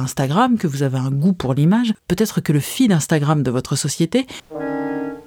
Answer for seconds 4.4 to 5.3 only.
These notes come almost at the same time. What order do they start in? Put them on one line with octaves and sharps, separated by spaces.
D#3 D3 C#4